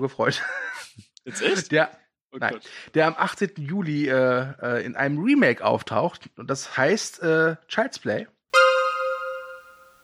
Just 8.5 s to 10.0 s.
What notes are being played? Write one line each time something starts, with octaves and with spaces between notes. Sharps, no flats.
C5 D#6 F6